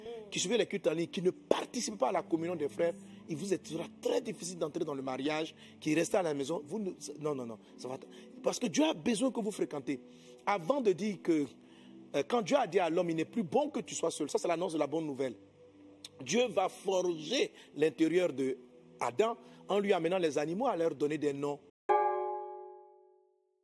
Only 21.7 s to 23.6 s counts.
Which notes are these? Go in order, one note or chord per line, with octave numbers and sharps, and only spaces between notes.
F#4 G#4 D5 F#5 G#5